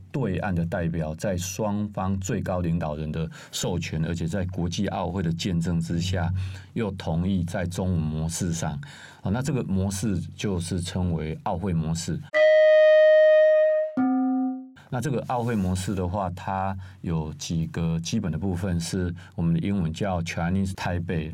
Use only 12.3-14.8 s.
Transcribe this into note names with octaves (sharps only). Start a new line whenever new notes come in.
D#5 B6
C4